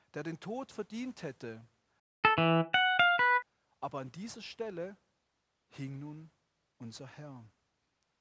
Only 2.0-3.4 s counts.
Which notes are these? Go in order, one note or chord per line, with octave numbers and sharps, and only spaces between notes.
A4
E3
F#5
F5
B4